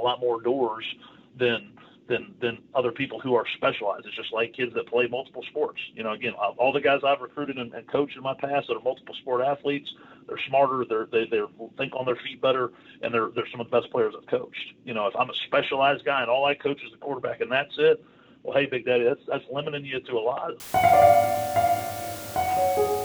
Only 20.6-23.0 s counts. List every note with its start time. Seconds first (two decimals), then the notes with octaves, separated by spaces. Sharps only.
20.74 F#5
20.84 F5
20.93 D5
21.02 F5
21.56 F5
22.36 F#5
22.57 C#5
22.77 G#4